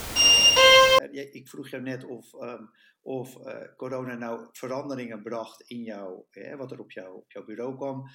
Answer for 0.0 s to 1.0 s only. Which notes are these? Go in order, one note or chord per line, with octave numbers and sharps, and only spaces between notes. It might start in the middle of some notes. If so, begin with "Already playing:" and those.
F7
C5